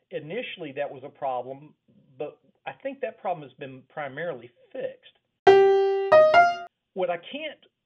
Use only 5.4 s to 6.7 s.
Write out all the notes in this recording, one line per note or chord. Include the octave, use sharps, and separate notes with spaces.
G4
D#5
F5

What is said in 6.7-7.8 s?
What I can't